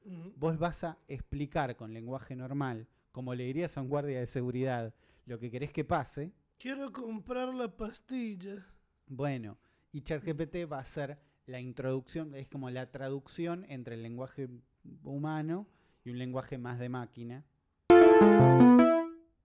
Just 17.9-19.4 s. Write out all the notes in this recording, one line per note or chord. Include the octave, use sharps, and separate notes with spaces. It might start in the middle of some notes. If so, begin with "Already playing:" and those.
Already playing: F4 A4
E4
G#3
C3
B3
E4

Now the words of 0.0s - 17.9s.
vos vas a explicar con lenguaje normal, como le dirías a un guardia de seguridad, lo que querés que pase, Quiero comprar la pastilla. Bueno, y ChatGPT va a ser la introducción, es como la traducción entre el lenguaje humano y un lenguaje más de máquina,